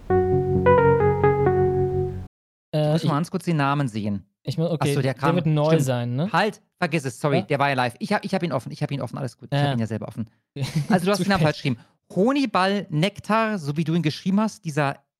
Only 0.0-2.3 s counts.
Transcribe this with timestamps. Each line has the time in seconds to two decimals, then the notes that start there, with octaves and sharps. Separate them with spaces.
0.10 F#2 F#4
0.32 C#3
0.56 F#2
0.66 B4
0.78 C#3 A#4
1.00 F#2 G#4
1.23 C#3 G#4
1.46 F#2 F#4
1.68 C#3
1.91 F#2